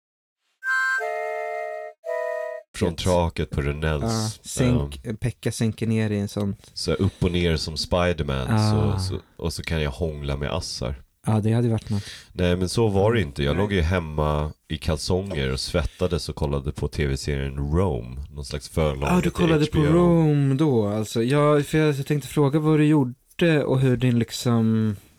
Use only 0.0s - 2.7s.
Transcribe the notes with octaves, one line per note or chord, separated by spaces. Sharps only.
C6 E6 F#6 G6
A4 D#5 F5
B4 D#5 E5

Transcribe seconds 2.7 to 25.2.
Från taket på Ja, Renells. sänk, Pekka sänker ner i en sån. så upp och ner som Spiderman. Ah. Så, så, och så kan jag hångla med assar. Ja, det hade varit något. Nej men så var det inte. Jag Nej. låg ju hemma i kalsonger och svettades och kollade på tv-serien Rome. Någon slags förlag Ja, du kollade på Rome då alltså. Ja, för jag, jag tänkte fråga vad du gjorde och hur din liksom...